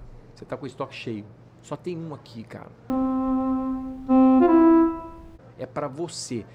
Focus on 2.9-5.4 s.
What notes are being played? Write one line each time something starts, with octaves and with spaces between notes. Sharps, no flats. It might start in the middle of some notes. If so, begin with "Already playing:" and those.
Already playing: C4
C4
F4
E4